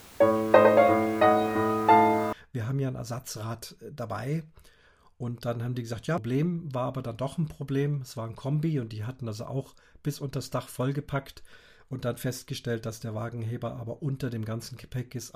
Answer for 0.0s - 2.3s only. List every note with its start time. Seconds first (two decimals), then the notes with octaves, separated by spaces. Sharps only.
0.20 A2 C#5
0.54 A2 C5 D#5
0.65 C5 D#5
0.77 C#5 F5
0.88 A2
1.21 A2 D#5 F#5
1.55 A2
1.88 A2 F5 A5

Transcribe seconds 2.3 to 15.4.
Wir haben ja ein Ersatzrad äh, dabei. Und dann haben die gesagt, ja, Problem war aber dann doch ein Problem. Es war ein Kombi und die hatten also auch bis unter das Dach vollgepackt und dann festgestellt, dass der Wagenheber aber unter dem ganzen Gepäck ist.